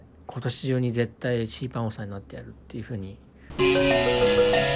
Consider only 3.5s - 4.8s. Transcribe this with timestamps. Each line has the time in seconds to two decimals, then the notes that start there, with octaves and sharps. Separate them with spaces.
3.59 C#3 F#4
3.75 C#3 C#5
3.91 B2 E5
4.06 B4
4.17 A#2
4.21 G#2 B4
4.38 B4
4.53 C#3 E5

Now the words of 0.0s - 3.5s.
今年中に絶対 C パン押さえになってやるっていうふうに